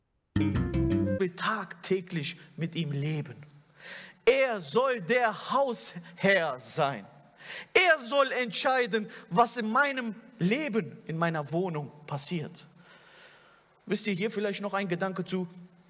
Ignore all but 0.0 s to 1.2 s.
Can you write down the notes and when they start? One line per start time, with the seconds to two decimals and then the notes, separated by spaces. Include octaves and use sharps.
0.36 G2 C#3 D#4
0.54 B1 F2 A#2 F4
0.74 C2 F3 E4
0.90 G2 F#3
1.05 C5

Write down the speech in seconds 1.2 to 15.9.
will tagtäglich mit ihm leben. Er soll der Hausherr sein. Er soll entscheiden, was in meinem Leben, in meiner Wohnung passiert. Wisst ihr hier vielleicht noch ein Gedanke zu?